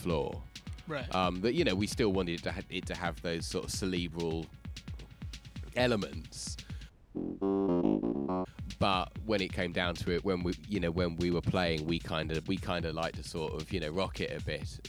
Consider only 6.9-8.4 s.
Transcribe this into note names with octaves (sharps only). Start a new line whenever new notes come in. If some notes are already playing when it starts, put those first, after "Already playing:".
F1
G2
F2
G#1
A#1
C#2
F#2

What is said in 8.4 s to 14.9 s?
But when it came down to it, when we, you know, when we were playing, we kind of, we kind of like to sort of, you know, rock it a bit,